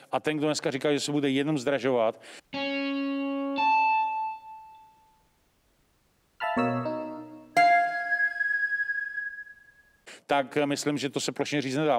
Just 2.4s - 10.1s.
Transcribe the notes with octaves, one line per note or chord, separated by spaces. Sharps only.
C#4
A5
E5 F5 A5 B5 F6
B2 A#4 C#5 D#5 F5 E6
D#4
F5 G#6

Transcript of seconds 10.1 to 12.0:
tak eh, myslím, že to se plošně říct nedá.